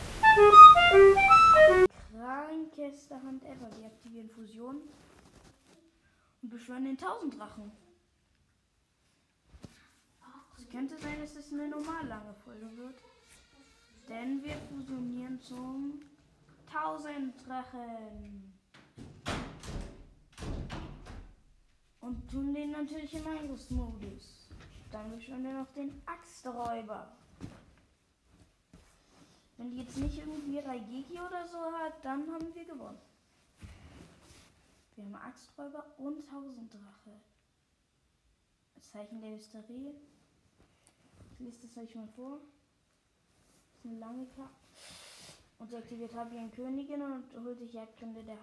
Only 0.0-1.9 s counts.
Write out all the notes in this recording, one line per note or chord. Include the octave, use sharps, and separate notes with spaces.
A5
G#4
D#6
F5
G4
G5
E6
D#5
F#4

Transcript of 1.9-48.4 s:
krankeste Hand ever. Wir aktivieren Fusion und beschwören den Tausenddrachen. Es könnte sein, dass es eine normal lange Folge wird. Denn wir fusionieren zum Tausenddrachen. Und tun den natürlich im Angriffsmodus. Dann beschwören wir noch den Axträuber. Wenn die jetzt nicht irgendwie Raigeki oder so hat, dann haben wir gewonnen. Wir haben Axträuber und Tausenddrache. Zeichen der Hysterie. Ich lese das euch mal vor. Das ist eine lange Karte. Und sie aktiviert Harpien Königin und holt sich Jagdgründe der